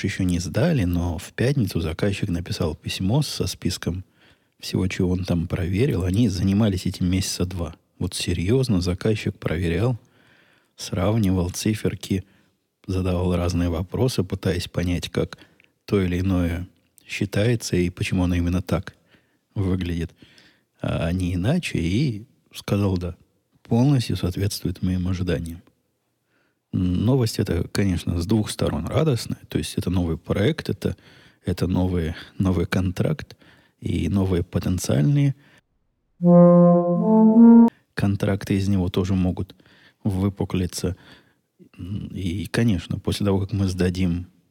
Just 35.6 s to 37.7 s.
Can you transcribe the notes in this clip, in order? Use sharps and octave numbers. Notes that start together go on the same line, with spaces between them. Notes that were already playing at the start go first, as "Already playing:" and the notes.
F3
A3
A#3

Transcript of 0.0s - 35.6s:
еще не сдали, но в пятницу заказчик написал письмо со списком всего, чего он там проверил. Они занимались этим месяца два. Вот серьезно заказчик проверял, сравнивал циферки, задавал разные вопросы, пытаясь понять, как то или иное считается и почему оно именно так выглядит, а не иначе, и сказал да полностью соответствует моим ожиданиям. Новость это, конечно, с двух сторон радостная. То есть это новый проект, это, это новый, новый контракт, и новые потенциальные